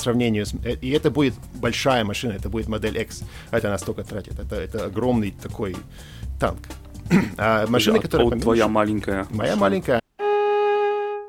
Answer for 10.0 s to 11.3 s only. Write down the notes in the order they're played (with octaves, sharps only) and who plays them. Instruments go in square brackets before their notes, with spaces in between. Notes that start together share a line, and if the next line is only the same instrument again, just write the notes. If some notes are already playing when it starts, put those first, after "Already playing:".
[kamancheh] G#4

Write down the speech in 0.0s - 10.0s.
сравнению с... э, И это будет большая машина, это будет модель X. Это настолько тратит. Это, это огромный такой танк. А машина, А которая вот поменьше- твоя маленькая. Моя маленькая,